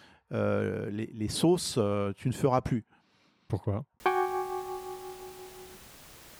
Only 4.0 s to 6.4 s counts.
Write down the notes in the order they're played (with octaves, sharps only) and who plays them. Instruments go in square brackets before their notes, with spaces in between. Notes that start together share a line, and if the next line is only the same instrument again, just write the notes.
[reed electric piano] F#4 G5 G#5 C#6 D6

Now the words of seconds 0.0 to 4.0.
euh, les, les sauces, euh, tu ne feras plus. Pourquoi?